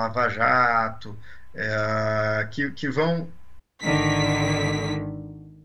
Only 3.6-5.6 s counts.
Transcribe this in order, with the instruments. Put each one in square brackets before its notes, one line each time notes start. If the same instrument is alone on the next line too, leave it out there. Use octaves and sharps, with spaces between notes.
[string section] G#1 D3 D#3 B6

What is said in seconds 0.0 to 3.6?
Lava Jato, é, que, que vão